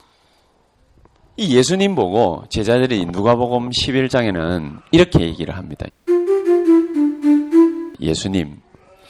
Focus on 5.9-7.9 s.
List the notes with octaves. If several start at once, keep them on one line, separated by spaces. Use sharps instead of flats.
F4
G4
F4
E4
D4
D4
E4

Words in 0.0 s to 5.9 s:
이 예수님 보고 제자들이 누가복음 11장에는 이렇게 얘기를 합니다.